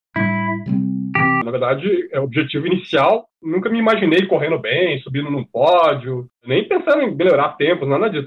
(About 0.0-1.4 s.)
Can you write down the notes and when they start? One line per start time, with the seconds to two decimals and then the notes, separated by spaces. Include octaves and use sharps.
0.16 A2 G3 D4 E4
0.66 C3 G3 C4
1.15 C3 E3 C4 G4